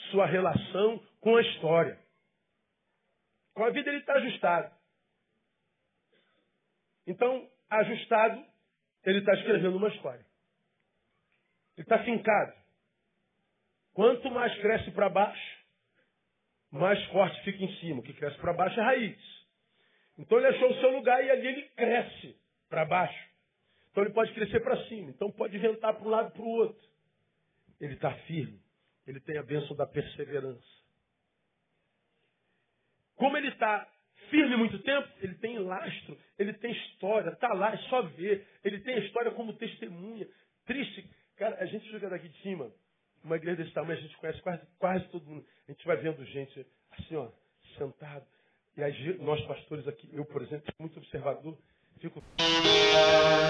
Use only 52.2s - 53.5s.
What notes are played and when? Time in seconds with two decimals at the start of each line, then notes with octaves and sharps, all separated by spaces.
52.39 E3
52.65 D#3 G#4
52.92 D#5
53.09 D#5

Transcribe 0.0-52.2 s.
sua relação com a história. Com a vida ele está ajustado. Então, ajustado, ele está escrevendo uma história. Ele está fincado. Quanto mais cresce para baixo, mais forte fica em cima. O que cresce para baixo é raiz. Então ele achou o seu lugar e ali ele cresce para baixo. Então ele pode crescer para cima. Então pode ventar para um lado e para o outro. Ele está firme. Ele tem a bênção da perseverança. Como ele está firme muito tempo, ele tem lastro, ele tem história, está lá, é só ver. Ele tem a história como testemunha. Triste. Cara, a gente chega daqui de cima, uma igreja desse tamanho, a gente conhece quase, quase todo mundo. A gente vai vendo gente assim, ó, sentado. E aí, nós pastores aqui, eu, por exemplo, muito observador, fico